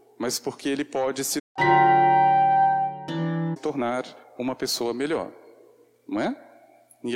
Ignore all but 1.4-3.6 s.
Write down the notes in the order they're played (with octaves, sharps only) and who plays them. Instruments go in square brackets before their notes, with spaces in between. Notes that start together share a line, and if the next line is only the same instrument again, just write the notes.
[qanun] D3 F#3 F4 [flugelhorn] G5 [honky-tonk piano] A#5 B6
[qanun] E3 D4